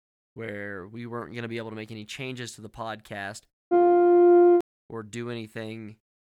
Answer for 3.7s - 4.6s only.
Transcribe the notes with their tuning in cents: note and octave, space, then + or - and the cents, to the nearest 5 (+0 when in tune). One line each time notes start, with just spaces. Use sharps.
F4 +5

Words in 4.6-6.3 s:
or do anything